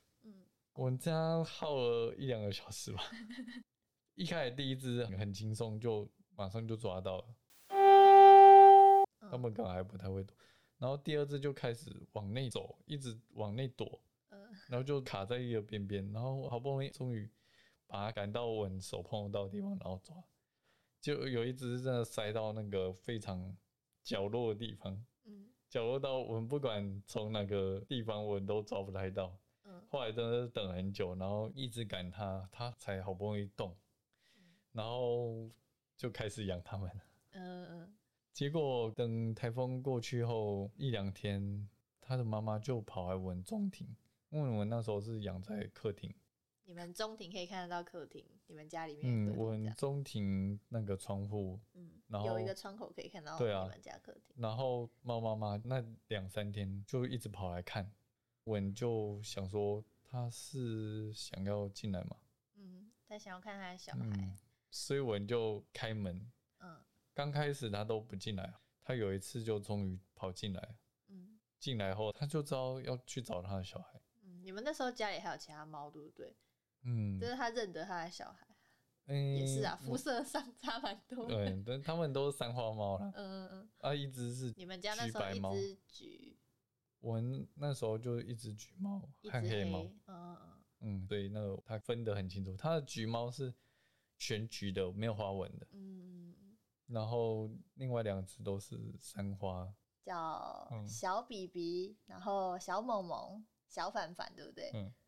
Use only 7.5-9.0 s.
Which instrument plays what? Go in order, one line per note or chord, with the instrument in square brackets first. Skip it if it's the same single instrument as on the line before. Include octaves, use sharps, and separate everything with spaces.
[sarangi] G4